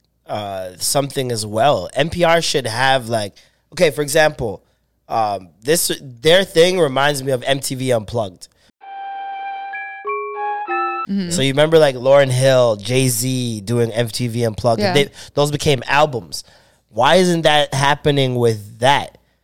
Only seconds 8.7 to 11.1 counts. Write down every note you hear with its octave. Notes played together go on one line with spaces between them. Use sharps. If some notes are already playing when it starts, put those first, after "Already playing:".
G5
G#6 D7
G#4 C#6 D7
G#5
F4 G5 E6 A6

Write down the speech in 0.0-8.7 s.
uh, something as well. NPR should have like, okay, for example, um, this their thing reminds me of MTV Unplugged.